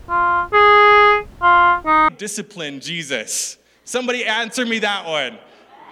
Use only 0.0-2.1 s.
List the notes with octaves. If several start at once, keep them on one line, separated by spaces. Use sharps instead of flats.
F4
G#4
F4
D#4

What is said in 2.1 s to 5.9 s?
discipline Jesus? Somebody answer me that one.